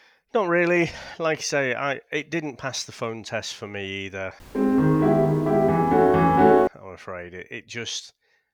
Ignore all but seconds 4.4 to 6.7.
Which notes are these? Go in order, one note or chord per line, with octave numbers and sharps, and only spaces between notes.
G#3 C4
D#3
G#3 B3 E4 G4
D#3
G#3 B3 E4 G4
E3
A3 C#4 F#4
E3
A3 C#4 F#4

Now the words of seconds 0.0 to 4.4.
Not really. Like I say, I it didn't pass the phone test for me either.